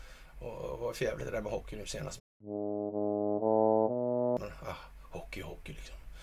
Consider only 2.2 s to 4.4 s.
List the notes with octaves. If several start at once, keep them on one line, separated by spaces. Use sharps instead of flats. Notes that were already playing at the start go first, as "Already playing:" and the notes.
G#2
G#2
A2
B2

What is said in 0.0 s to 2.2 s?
Och vad för jävligt det där med hockey nu senast.